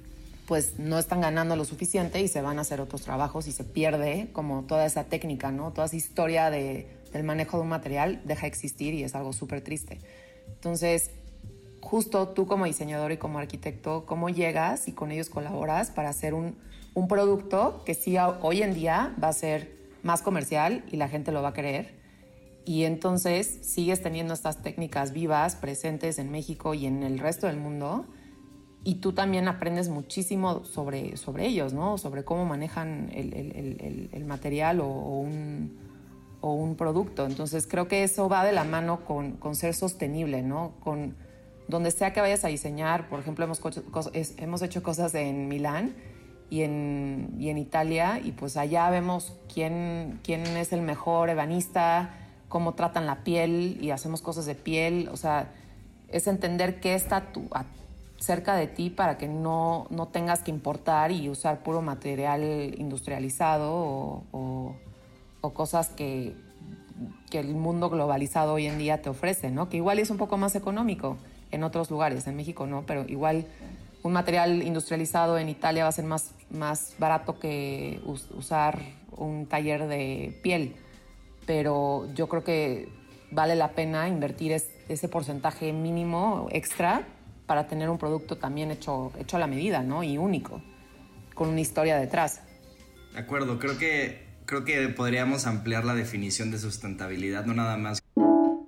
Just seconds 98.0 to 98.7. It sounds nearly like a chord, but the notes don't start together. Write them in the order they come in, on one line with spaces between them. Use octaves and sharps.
C#4 E4 D4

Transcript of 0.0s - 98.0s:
pues no están ganando lo suficiente y se van a hacer otros trabajos y se pierde como toda esa técnica, ¿no? Toda esa historia de, del manejo de un material deja de existir y es algo súper triste. Entonces, justo tú como diseñador y como arquitecto, ¿cómo llegas y con ellos colaboras para hacer un, un producto que sí hoy en día va a ser más comercial y la gente lo va a querer? Y entonces sigues teniendo estas técnicas vivas, presentes en México y en el resto del mundo. Y tú también aprendes muchísimo sobre, sobre ellos, ¿no? Sobre cómo manejan el, el, el, material o, un, o, un, producto. Entonces creo que eso va de la mano con, con, ser sostenible, ¿no? Con donde sea que vayas a diseñar, por ejemplo, hemos, hemos hecho cosas en Milán y en, y en Italia y pues allá vemos quién, quién es el mejor ebanista, cómo tratan la piel y hacemos cosas de piel. O sea, es entender qué está tu, cerca de ti para que no, no, tengas que importar y usar puro material industrializado o, o, cosas que, que, el mundo globalizado hoy en día te ofrece, ¿no? Que igual es un poco más económico en otros lugares, en México no, pero igual un material industrializado en Italia va a ser más, más barato que usar un taller de piel pero yo creo que vale la pena invertir ese porcentaje mínimo extra para tener un producto también hecho, hecho a la medida, ¿no? Y único, con una historia detrás. De acuerdo, creo que, creo que podríamos ampliar la definición de sustentabilidad, no nada más